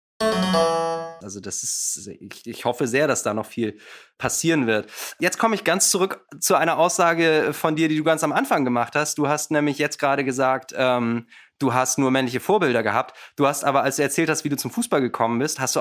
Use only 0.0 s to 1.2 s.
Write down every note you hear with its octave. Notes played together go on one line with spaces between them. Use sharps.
A3
F#3
F#3
E3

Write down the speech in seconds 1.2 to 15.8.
Also das ist, ich, ich hoffe sehr, dass da noch viel passieren wird. Jetzt komme ich ganz zurück zu einer Aussage von dir, die du ganz am Anfang gemacht hast. Du hast nämlich jetzt gerade gesagt, ähm, du hast nur männliche Vorbilder gehabt. Du hast aber, als du erzählt hast, wie du zum Fußball gekommen bist, hast du